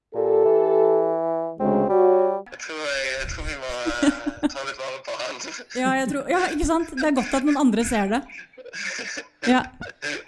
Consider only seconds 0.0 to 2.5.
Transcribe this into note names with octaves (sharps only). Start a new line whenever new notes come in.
A#2 G4 A4
E3
D2 C#3 G#3 C4
G3 F#4 C#5